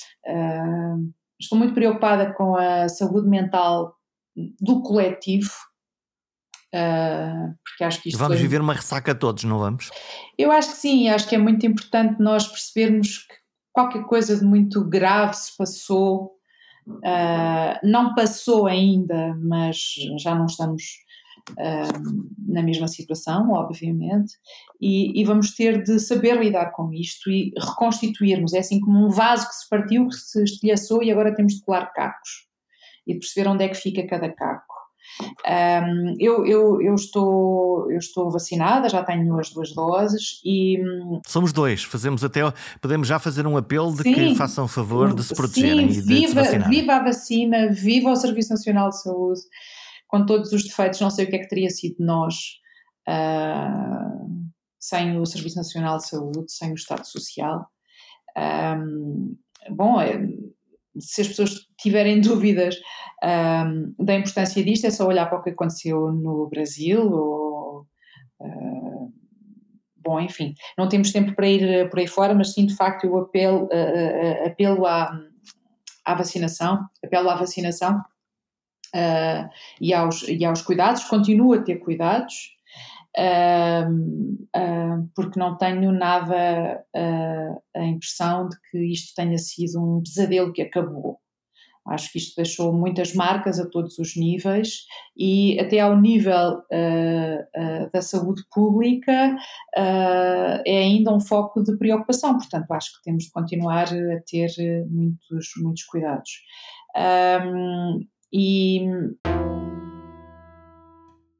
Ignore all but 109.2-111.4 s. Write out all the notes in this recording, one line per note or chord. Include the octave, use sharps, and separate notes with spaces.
E2 F3 E4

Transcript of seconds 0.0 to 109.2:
Uh, estou muito preocupada com a saúde mental do coletivo. Uh, porque acho que vamos foi... viver uma ressaca todos, não vamos? Eu acho que sim, acho que é muito importante nós percebermos que qualquer coisa de muito grave se passou, não passou ainda, mas já não estamos na mesma situação, obviamente, e, e, vamos ter de saber lidar com isto e reconstituirmos. É assim como um vaso que se partiu, que se estilhaçou e agora temos de colar cacos e de perceber onde é que fica cada caco. Um, eu, eu, eu, estou, eu estou vacinada, já tenho as duas doses e. Somos dois, fazemos até. Podemos já fazer um apelo de sim, que façam favor de se protegerem sim, e de viva, se Viva a vacina, viva o Serviço Nacional de Saúde com todos os defeitos, não sei o que é que teria sido de nós uh, sem o Serviço Nacional de Saúde, sem o Estado Social. Um, bom, é, se as pessoas tiverem dúvidas um, da importância disto, é só olhar para o que aconteceu no Brasil ou. Uh, bom, enfim, não temos tempo para ir por aí fora, mas sim, de facto, eu apelo, uh, apelo à, à vacinação, apelo à vacinação uh, e, aos, e aos cuidados, continuo a ter cuidados, uh, uh, porque não tenho nada a impressão de que isto tenha sido um pesadelo que acabou. Acho que isto deixou muitas marcas a todos os níveis e até ao nível da saúde pública é ainda um foco de preocupação, portanto acho que temos de continuar a ter muitos, muitos cuidados. Um, e,